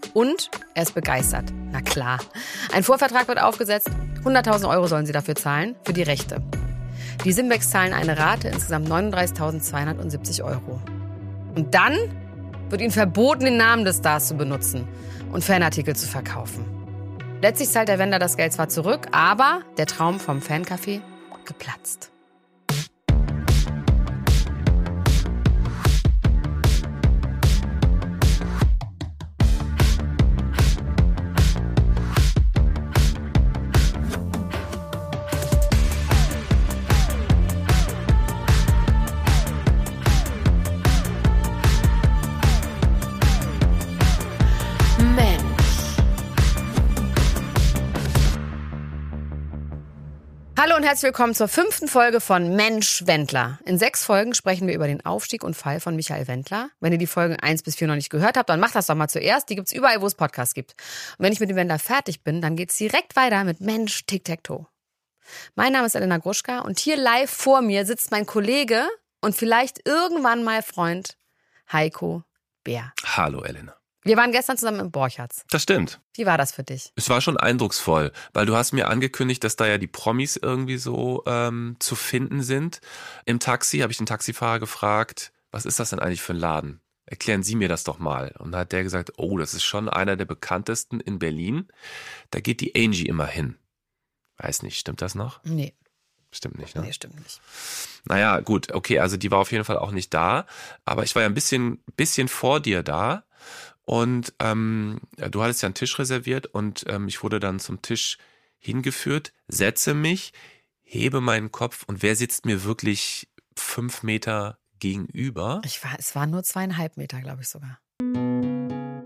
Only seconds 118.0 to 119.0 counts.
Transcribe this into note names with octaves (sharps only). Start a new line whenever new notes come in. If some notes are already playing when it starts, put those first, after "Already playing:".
Already playing: B3
B2
C#3
C#3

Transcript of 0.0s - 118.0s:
Und er ist begeistert. Na klar. Ein Vorvertrag wird aufgesetzt. 100.000 Euro sollen sie dafür zahlen, für die Rechte. Die Simbex zahlen eine Rate, insgesamt 39.270 Euro. Und dann wird ihnen verboten, den Namen des Stars zu benutzen und Fanartikel zu verkaufen. Letztlich zahlt der Wender das Geld zwar zurück, aber der Traum vom Fancafé geplatzt. Und herzlich willkommen zur fünften Folge von Mensch Wendler. In sechs Folgen sprechen wir über den Aufstieg und Fall von Michael Wendler. Wenn ihr die Folgen eins bis vier noch nicht gehört habt, dann macht das doch mal zuerst. Die gibt's überall, wo es Podcasts gibt. Und wenn ich mit dem Wendler fertig bin, dann geht's direkt weiter mit Mensch Tic-Tac-Toe. Mein Name ist Elena Gruschka und hier live vor mir sitzt mein Kollege und vielleicht irgendwann mal Freund Heiko Bär. Hallo Elena. Wir waren gestern zusammen im Borchards. Das stimmt. Wie war das für dich? Es war schon eindrucksvoll, weil du hast mir angekündigt, dass da ja die Promis irgendwie so ähm, zu finden sind. Im Taxi habe ich den Taxifahrer gefragt, was ist das denn eigentlich für ein Laden? Erklären Sie mir das doch mal. Und dann hat der gesagt, oh, das ist schon einer der bekanntesten in Berlin. Da geht die Angie immer hin. Weiß nicht, stimmt das noch? Nee. Stimmt nicht, ne? Nee, stimmt nicht. Naja, gut, okay, also die war auf jeden Fall auch nicht da. Aber ich war ja ein bisschen, bisschen vor dir da. Und ähm, du hattest ja einen Tisch reserviert und ähm, ich wurde dann zum Tisch hingeführt, setze mich, hebe meinen Kopf und wer sitzt mir wirklich fünf Meter gegenüber? Ich war, es waren nur zweieinhalb Meter, glaube ich sogar.